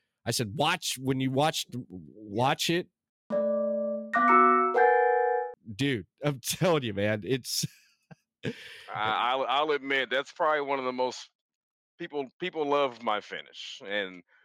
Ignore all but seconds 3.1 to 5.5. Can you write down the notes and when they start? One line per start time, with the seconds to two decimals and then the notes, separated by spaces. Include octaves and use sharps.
3.30 A3 D5
4.14 B3 F5 D6 F#6 A#6
4.28 F#4 A#5 E6 C#7
4.74 A#4 B4 F#5 G#5 G6 A6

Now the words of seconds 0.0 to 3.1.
I said, watch when you watch watch it,